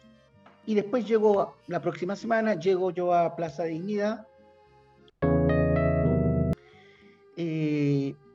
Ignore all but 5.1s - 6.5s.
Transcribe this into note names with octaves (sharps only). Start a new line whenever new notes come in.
E2 C#3 E3 C#5
D#5
E5
E2 C3 D#3 F#3